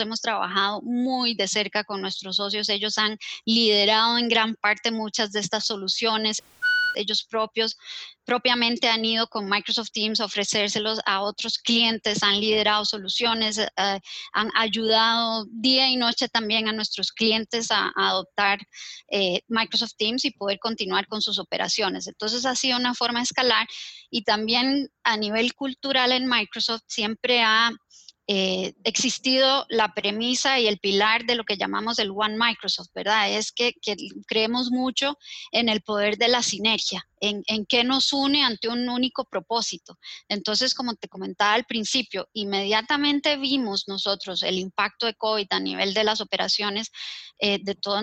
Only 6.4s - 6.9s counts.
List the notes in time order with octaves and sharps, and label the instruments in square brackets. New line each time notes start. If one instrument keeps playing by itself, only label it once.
[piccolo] F#6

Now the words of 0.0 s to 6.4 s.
hemos trabajado muy de cerca con nuestros socios. Ellos han liderado en gran parte muchas de estas soluciones.